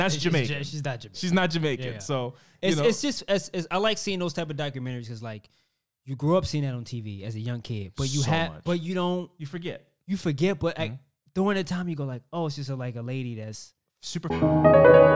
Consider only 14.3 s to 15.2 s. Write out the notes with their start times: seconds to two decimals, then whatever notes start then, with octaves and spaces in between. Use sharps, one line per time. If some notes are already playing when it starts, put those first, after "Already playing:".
Already playing: E2
14.42 D#3
14.64 E2 D#5
14.73 C#5
14.85 D#3 B4
14.94 C#5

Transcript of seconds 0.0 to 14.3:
that's She's- Jamaican. She's, not Jamaican. She's not Jamaican. Yeah, yeah. So you it's, know, it's just it's, it's, I like seeing those type of documentaries because like you grew up seeing that on TV as a young kid, but you So have much. but you don't you forget. you forget. But Mm-hmm. like, during the time you go like, oh, it's just a, like a lady that's Super